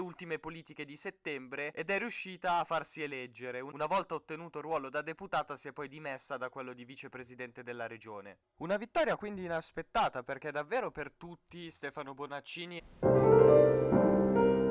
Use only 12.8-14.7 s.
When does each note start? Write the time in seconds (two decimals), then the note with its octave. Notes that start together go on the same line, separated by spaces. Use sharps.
13.03 C2 C3 G3 C4 C5
13.15 G4
13.23 A4
13.31 A#4
13.39 C5
13.48 D5
13.92 C2 C3 G3 C4
14.36 A#4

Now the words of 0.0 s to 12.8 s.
ultime politiche di settembre ed è riuscita a farsi eleggere. Una volta ottenuto il ruolo da deputata si è poi dimessa da quello di vicepresidente della regione. Una vittoria quindi inaspettata perché davvero per tutti Stefano Bonaccini